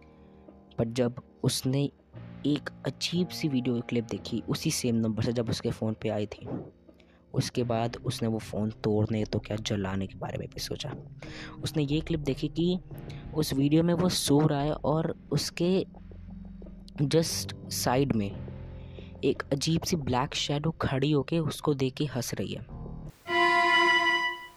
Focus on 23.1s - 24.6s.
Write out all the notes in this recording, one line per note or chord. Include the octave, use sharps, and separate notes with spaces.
F4 B5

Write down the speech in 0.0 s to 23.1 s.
बट जब उसने एक अजीब सी वीडियो क्लिप देखी, उसी सेम नंबर से जब उसके फ़ोन पे आई थी। उसके बाद उसने वो फ़ोन तोड़ने तो क्या जलाने के बारे में भी सोचा। उसने ये क्लिप देखी कि उस वीडियो में वो सो रहा है और उसके जस्ट साइड में एक अजीब सी ब्लैक शेडो खड़ी होके उसको देख के हंस रही है।